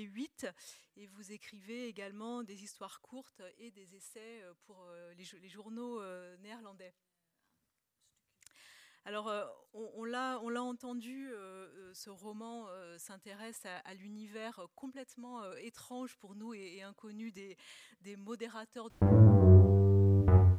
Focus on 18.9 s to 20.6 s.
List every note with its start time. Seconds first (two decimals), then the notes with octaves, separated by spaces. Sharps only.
19.02 G2
19.11 A2
19.26 G2
19.40 F#2
19.55 G2
20.28 F#2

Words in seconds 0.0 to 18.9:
huit, et vous écrivez également des histoires courtes et des essais pour les, journaux néerlandais. Alors, euh, on, l'a, entendu, euh, euh, ce roman s'intéresse à, l'univers complètement étrange pour nous et, inconnu des, modérateurs